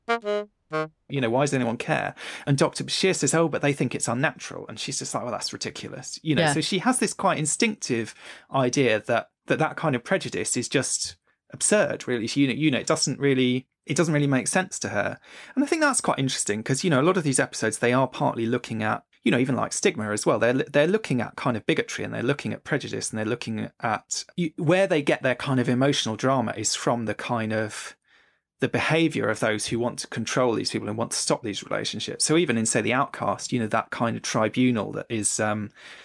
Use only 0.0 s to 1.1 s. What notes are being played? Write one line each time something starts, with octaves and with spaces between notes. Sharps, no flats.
A#3
G#3
D#3